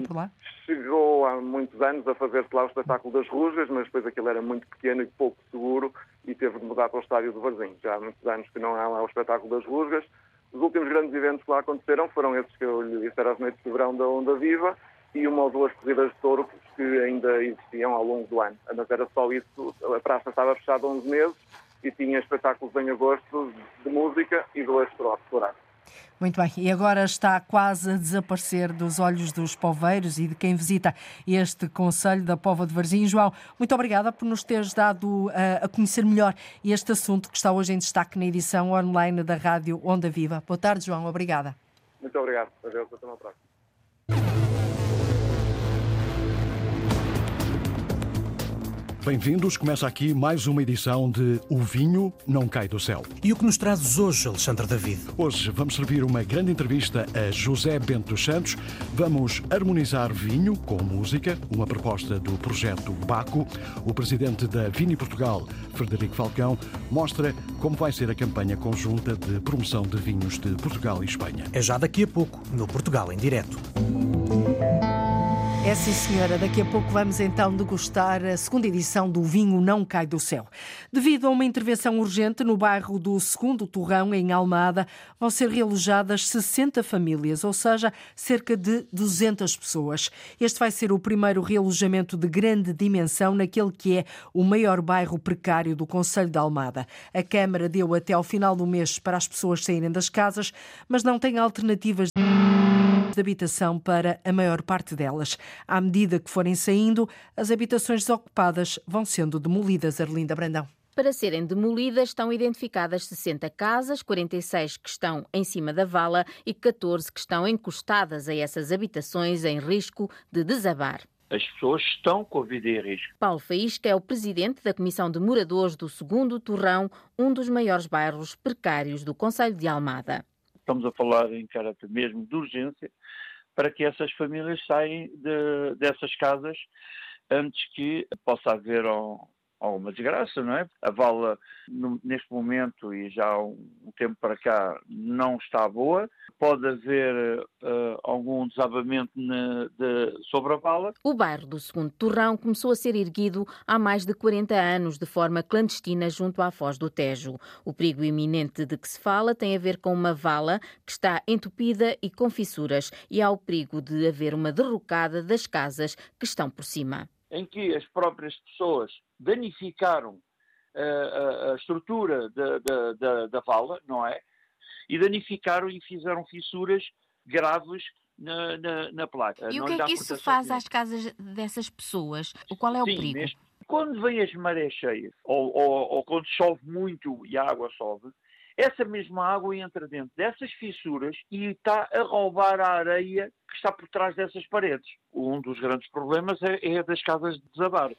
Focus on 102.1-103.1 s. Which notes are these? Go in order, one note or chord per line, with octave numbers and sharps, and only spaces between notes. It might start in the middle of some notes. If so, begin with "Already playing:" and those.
G3 A3